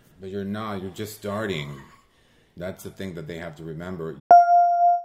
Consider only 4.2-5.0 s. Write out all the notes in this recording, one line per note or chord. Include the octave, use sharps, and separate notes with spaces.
F5